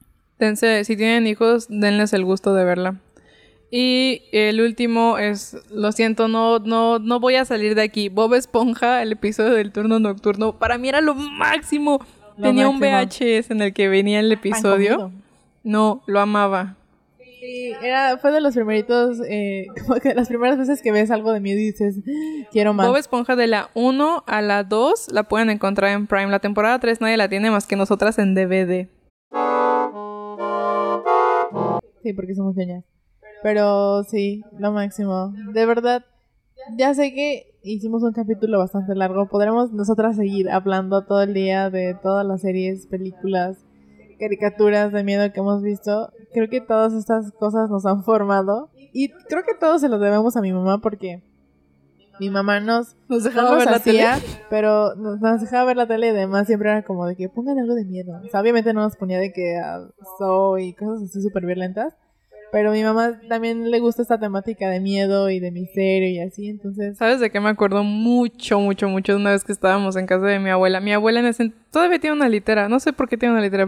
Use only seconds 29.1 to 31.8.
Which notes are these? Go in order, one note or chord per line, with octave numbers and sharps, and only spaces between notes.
B3 D4 G#4 A4 B4 C#5
G#3
G#3 F4 A#4 D5
F#4 G#4 A4 B4 F5
B2 E3 F3 G3 G#3 A#3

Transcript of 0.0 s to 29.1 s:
Dense, si tienen hijos, denles el gusto de verla. Y el último es, lo siento, no, no, no voy a salir de aquí. Bob Esponja, el episodio del turno nocturno, para mí era lo máximo. Lo Tenía un. VHS en el que venía el episodio. No, lo amaba. Sí, era, fue de los primeritos, eh, como que las primeras veces que ves algo de miedo y dices, quiero más. Bob Esponja de la 1 a la 2 la pueden encontrar en Prime. La temporada 3 nadie la tiene más que nosotras en DVD.